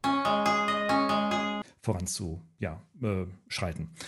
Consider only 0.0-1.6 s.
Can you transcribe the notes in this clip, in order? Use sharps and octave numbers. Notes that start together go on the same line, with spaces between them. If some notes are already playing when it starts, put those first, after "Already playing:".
C#4
G#3
G#4
D#5
C#4
G#3
G#4